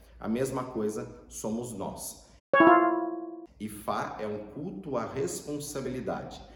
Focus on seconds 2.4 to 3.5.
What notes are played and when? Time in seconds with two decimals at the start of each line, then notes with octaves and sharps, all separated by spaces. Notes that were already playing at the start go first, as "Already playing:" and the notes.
2.54 C#5
2.60 E4
2.67 F4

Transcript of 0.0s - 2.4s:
A mesma coisa somos nós.